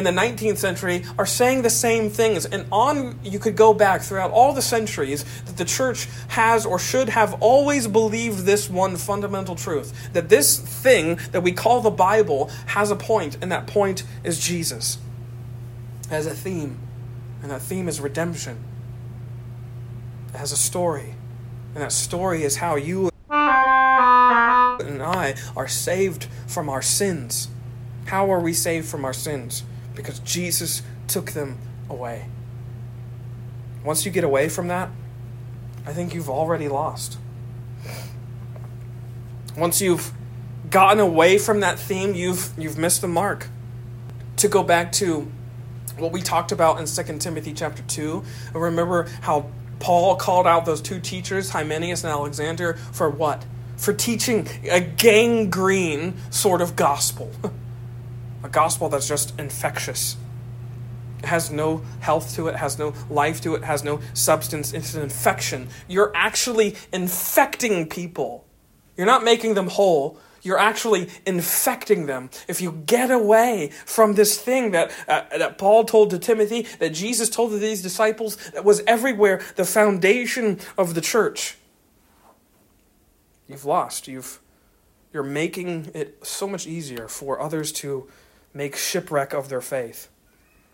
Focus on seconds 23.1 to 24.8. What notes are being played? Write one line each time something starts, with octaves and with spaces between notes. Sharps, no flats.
D4
C4
C4
B3
A#3
B3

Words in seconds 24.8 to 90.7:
and I are saved from our sins. How are we saved from our sins? Because Jesus took them away. Once you get away from that, I think you've already lost. Once you've gotten away from that theme, you've you've missed the mark. To go back to what we talked about in 2 Timothy chapter 2, remember how Paul called out those two teachers, Hymenaeus and Alexander, for what? For teaching a gangrene sort of gospel. a gospel that's just infectious. It has no health to it, has no life to it, has no substance. It's an infection. You're actually infecting people. You're not making them whole, you're actually infecting them. If you get away from this thing that, uh, that Paul told to Timothy, that Jesus told to these disciples, that was everywhere, the foundation of the church, you've lost. You've, you're making it so much easier for others to make shipwreck of their faith.